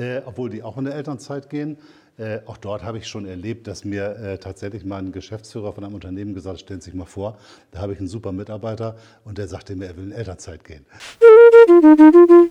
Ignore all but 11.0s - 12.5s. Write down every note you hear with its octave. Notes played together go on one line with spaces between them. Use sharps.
A#4
A4
A#4
A#4
F4
D#4
D#4
F4
F4